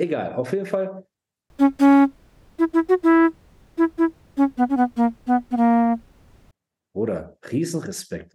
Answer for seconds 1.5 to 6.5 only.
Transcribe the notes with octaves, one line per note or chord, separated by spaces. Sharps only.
C#4
C#4
E4
E4
F#4
E4
E4
E4
C#4
B3
C#4
B3
A#3
B3
B3
A#3